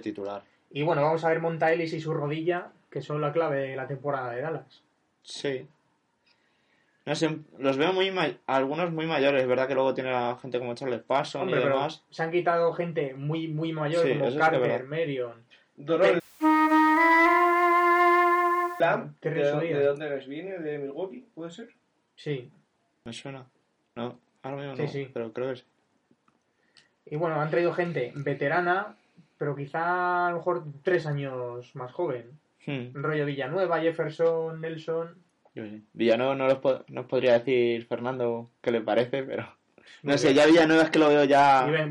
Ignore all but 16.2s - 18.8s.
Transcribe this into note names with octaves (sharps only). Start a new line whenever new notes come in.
D#4
D#4
E4
F4